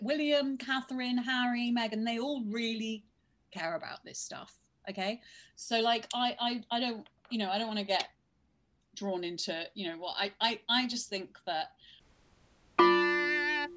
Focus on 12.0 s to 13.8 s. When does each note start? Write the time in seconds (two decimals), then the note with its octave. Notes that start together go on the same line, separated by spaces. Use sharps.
12.79 D4 F4 D6